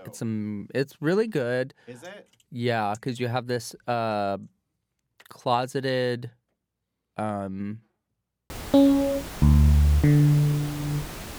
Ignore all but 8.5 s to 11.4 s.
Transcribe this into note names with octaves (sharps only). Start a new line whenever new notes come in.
C#4
D2
D3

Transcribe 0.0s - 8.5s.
It's um, it's really good. Is it? Yeah, because you have this uh, closeted, um,